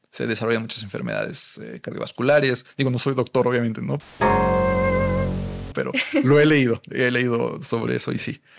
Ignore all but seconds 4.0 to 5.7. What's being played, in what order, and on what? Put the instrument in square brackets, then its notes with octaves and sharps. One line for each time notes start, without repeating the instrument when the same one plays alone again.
[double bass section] F#1 [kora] G#2 F#3 G#4 [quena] C5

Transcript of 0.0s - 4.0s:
se desarrollan muchas enfermedades eh, cardiovasculares. Digo, no soy doctor, obviamente, ¿no?